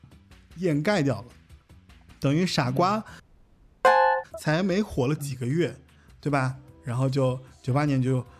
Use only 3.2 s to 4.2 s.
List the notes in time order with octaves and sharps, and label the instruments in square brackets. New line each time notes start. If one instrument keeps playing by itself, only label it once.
[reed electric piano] C5 [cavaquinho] F#5 G#5 A5